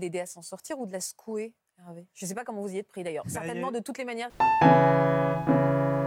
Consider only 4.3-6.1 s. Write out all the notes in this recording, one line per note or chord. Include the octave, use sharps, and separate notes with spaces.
A5
C#3 E3 G#5
C#3 E3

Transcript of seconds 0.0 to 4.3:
de l'aider à s'en sortir ou de la secouer Hervé? Je ne sais pas comment vous y êtes pris d'ailleurs. Ben, Certainement de toutes les manières.